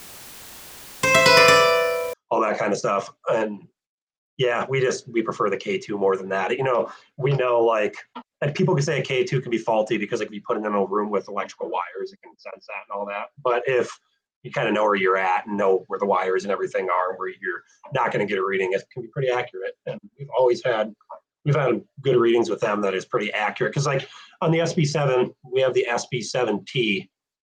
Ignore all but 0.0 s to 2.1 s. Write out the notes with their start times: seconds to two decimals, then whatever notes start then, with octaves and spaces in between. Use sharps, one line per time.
1.03 C5
1.14 E5
1.26 B4
1.37 D5
1.48 D5